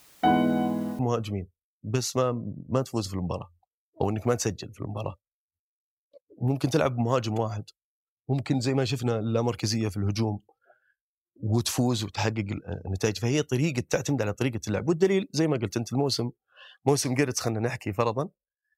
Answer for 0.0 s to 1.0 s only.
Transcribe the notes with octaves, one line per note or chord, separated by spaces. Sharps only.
G#2 E3 G#3 B3 F#5